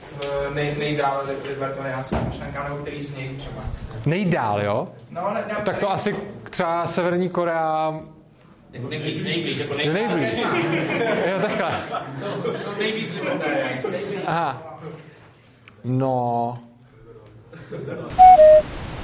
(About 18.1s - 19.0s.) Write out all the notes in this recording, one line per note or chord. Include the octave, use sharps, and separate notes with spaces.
F#5
D#5